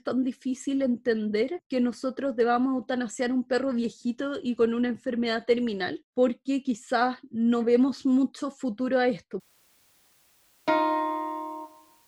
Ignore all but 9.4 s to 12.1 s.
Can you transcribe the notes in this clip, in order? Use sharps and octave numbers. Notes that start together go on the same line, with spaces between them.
D#4 F4